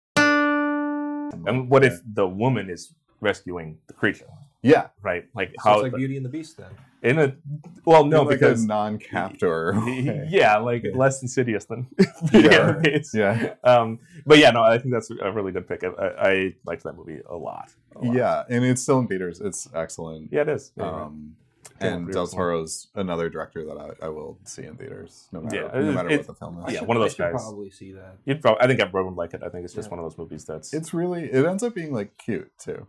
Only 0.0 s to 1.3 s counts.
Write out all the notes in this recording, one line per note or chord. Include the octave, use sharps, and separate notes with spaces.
D4